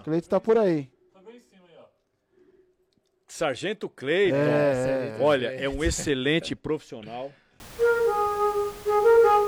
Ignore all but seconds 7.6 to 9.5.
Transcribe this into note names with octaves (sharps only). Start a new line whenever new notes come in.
A#4
G#4
G#4
A#4
G#4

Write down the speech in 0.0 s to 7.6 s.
O Cleito tá por aí. Sargento Cleiton. É, Olha, é um excelente profissional.